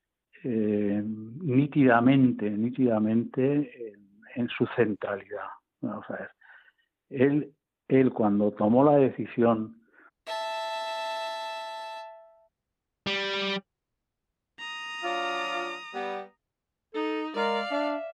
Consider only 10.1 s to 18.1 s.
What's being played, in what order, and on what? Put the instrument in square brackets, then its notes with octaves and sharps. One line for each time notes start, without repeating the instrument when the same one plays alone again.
[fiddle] E5 A5
[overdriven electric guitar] G3
[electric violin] A#5 D#6
[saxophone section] F#3 D4 F4
G3 B3
[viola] D#4 [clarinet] A4
[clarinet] G#3 [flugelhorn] A#4 [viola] D5 F5
[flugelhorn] D4 [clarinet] E5